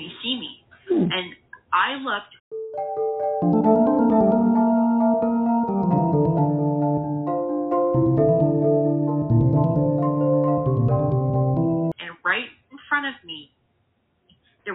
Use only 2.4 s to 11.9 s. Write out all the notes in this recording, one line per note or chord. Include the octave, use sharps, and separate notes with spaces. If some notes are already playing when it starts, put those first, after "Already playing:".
A4
D5 G5
A4
D5 G5
F3 D4
A3
A3 A4 E5 A5
A#3
C4 D4
A#3
A3 A4 E5 A5
G3
A#3 A#4
E5 A5 D6
A#4
E5 A5 D6
A#3 A#4
F5 A#5
G3 A#4
F3
D3 F5 A#5
E3
D3 A4
E3
D3 D5 F5 A5
A4
D5 F5 A5
D4
F4 C5 F5 C6
D4
F4 C5 F5 C6
C3 E4
C3
D3 A4 E5
E3
D3 E4
A4 E5
E4
A#4 E5 A5 C6
A#2 E4
C3
D3 A#4 E5 A5 C6
E3
D3 C5
F5 C6
C5
F5 C6
C3 G4
A#2
C3 A#4 D5 G5 C6
D3
C3 G4
C3 A#4 D5 G5 C6
E3 E4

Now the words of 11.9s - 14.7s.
and right in front of me, there